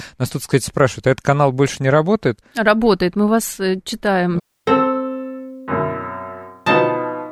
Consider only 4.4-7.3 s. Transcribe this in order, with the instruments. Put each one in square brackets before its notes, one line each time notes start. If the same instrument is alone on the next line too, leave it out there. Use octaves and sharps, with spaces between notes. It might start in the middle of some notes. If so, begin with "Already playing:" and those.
[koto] C4 [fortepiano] A4
[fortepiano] F#2 B2 E4
[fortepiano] B2 F3 B3 [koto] D#4 A5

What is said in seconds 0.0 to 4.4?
Нас тут, сказать, спрашивают, а этот канал больше не работает? Работает, мы вас э, читаем.